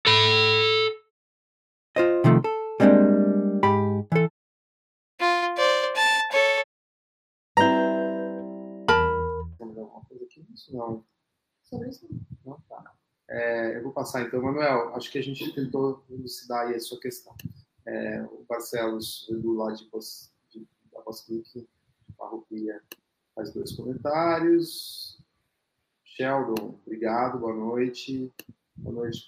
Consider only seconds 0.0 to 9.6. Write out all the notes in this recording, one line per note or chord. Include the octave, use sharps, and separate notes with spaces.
A4 B5
F4 C5 D#5
C3 D#3 F3 A3
A4
G3 G#3 A#3 C4 D4
G#2 G4 B5
E3 A4
F4
C5 D5
A5
A4 C#5
G3 C4 E4 B4 A#5 G6
E2 A#4 A5 B5